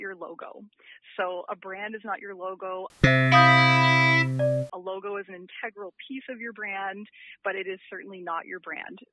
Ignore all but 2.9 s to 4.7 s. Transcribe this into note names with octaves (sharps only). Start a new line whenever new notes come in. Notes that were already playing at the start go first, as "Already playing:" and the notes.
C3 C5 E5
E4 F5 D#6 G6
D5